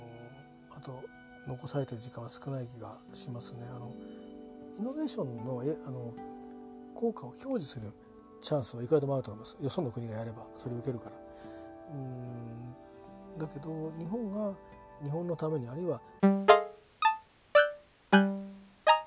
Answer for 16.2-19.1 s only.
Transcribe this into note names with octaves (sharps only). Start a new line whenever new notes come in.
G3
G#4 A4 D#5 F5 C6 D#6
A5 D#6
D5 E6 F#6 G6
G3 G#5 F#6 G6
D#5 G#5 A#5 D#6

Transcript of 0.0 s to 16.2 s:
あと残されてる時間は少ない気がしますね。あのイノベーションのえあの効果を享受するチャンスはいくらでもあると思いますよその国がやればそれ受けるからうんだけど日本が日本のためにあるいは